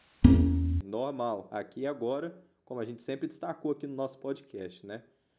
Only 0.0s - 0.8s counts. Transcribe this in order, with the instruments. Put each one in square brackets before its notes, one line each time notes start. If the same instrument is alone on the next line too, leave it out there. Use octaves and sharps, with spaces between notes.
[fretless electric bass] E2 A#3 C#4